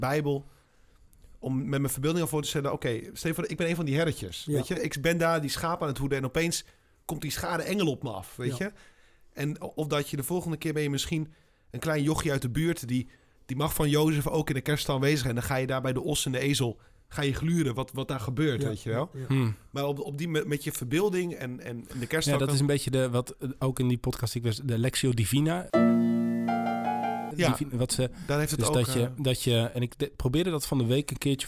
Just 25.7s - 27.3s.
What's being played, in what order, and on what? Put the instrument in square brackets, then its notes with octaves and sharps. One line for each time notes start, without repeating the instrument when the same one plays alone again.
[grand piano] A#2 F3 A#3 [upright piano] D5 E5
[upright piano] F5 G5
F5 G5
F#5 G#5
F5 G5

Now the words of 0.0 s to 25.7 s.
Bijbel. Om met mijn verbeelding al voor te stellen, oké, je voor, ik ben een van die herretjes. Ja. Weet je, ik ben daar die schaap aan het hoeden en opeens komt die schade engel op me af, weet Ja. je. En of dat je de volgende keer ben je misschien een klein jochie uit de buurt die, die mag van Jozef ook in de kerststal aanwezig zijn. En dan ga je daar bij de os en de ezel ga je gluren wat, wat daar gebeurt, Ja, weet je wel. ja, ja. Hmm. Maar op, op die, met, met je verbeelding en, en de kerststal, Ja, dat is een beetje de, wat ook in die podcast, ik was de Lexio Divina.